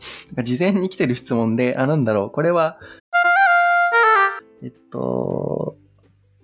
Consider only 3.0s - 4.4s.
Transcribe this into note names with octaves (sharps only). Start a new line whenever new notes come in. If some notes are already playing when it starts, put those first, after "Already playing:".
F5
F5
G5
F5
A#4
A4
G4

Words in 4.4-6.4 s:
えっと、